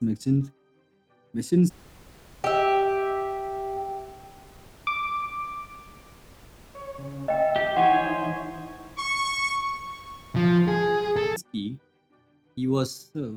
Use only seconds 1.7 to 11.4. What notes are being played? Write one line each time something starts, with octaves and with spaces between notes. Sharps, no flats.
G4 E5
D6
C#5
C#3
D#5 E5 G5
G4
E3 D#4 C5 C#5 F#5 G#5
C#6
F3
G#4
A4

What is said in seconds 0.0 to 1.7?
Mashin-